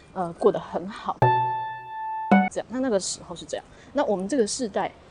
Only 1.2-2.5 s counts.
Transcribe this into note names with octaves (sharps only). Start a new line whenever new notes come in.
B2 A5
G3 F#5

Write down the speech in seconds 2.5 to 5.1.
这样，那那个时候是这样。那我们这个世代，